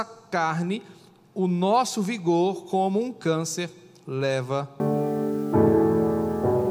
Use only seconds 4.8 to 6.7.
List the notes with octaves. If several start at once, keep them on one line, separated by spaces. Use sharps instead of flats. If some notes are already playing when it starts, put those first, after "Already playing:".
Already playing: D3 A3 D4 G4
E2 B2 A3 E4 A4
B2 G3 B3 F#4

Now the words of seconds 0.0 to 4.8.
carne, o nosso vigor, como um câncer leva